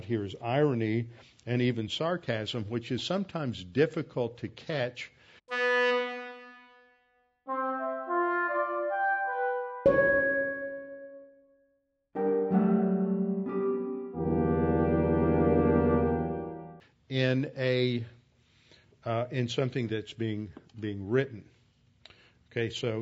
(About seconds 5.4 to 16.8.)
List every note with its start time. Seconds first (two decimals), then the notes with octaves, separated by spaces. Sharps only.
5.50 B3
7.48 C4
7.79 E5
8.09 F4
8.49 D5
8.90 G5
9.27 B4
9.86 C#5
12.15 G3 D4 A#4 G5
12.50 F#3 G3 A3 F#5
13.46 B3 C#4 G4
14.15 G1 E2 F#3 A#3 D4 G4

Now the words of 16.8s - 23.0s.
in a uh, in something that's being being written. Okay, so